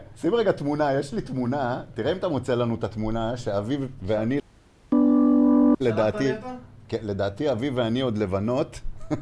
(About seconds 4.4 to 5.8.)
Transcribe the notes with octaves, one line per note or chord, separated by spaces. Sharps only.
B3 D4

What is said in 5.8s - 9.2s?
לדעתי? כן, לדעתי אביב ואני עוד לבנות,